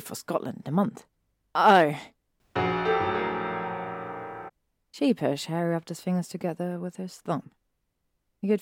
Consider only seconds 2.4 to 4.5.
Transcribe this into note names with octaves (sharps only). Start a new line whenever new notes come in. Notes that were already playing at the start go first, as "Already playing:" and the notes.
A#1 F#4 G#4
G4 A4
A2 F#3
G#4 A#4